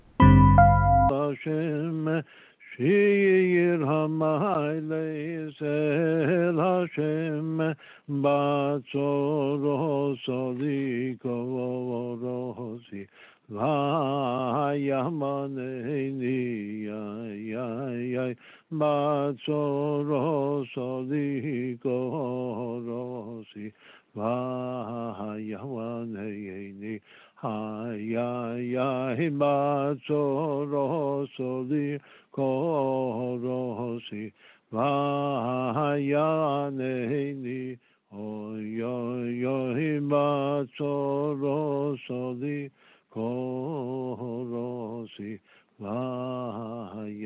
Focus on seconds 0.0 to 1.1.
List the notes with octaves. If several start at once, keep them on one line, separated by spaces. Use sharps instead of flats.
A1 G2 D3 G3 C4 B5
F5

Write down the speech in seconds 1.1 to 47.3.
Hashem, Shir Hamayles El Hashem Batzoro Sorikorosi Vayamaneni Yayay Batzoro Sorikorosi Vayamaneni Yayay haya ya hiba so ro so di ko ro si va haya ne ni o yo yo so ro so di ko ro si va